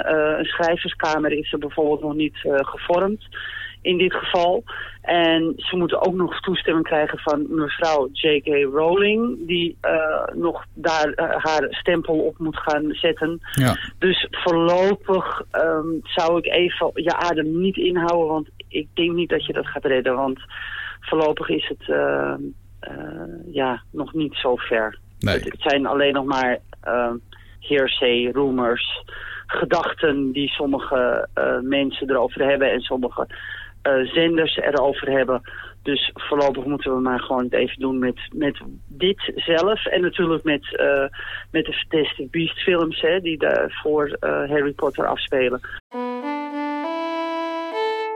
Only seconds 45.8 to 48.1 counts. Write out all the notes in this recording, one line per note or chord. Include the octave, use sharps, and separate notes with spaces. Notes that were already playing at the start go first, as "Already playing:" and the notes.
B3
D4
D4
E4
A4